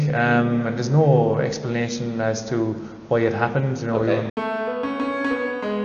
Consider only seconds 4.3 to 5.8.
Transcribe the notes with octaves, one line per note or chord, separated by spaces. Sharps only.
A3
B3
C#4
C#4
C#4
B3
G#3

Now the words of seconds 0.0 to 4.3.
um, and there's no explanation as to why it happened. You know, okay. we went